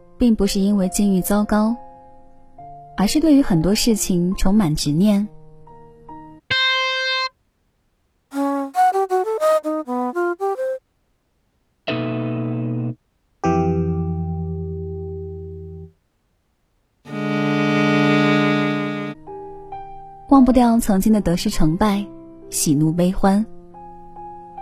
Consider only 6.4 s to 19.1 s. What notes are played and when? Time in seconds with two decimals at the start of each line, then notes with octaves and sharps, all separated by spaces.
6.51 C5
8.33 C#4
8.75 F#5
8.93 G4
9.10 F#4
9.25 A4
9.40 D#5
9.64 D#4
9.86 B3
10.14 F4
10.40 G4
10.57 C5
11.88 B2 A#3 D#4 A4 B4 E5
13.44 F2 E3 G4
17.09 D3 G#3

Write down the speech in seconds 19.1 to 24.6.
忘不掉曾经的得失成败、喜怒悲欢。